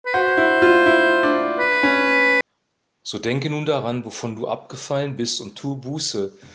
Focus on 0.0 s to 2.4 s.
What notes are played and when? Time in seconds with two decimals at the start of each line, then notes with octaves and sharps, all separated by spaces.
0.06 B4
0.14 F#4 C5
0.37 E4
0.62 F4
0.86 E4
1.23 D4
1.59 B4
1.83 C#4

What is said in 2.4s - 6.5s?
So denke nun daran, wovon du abgefallen bist und tue Buße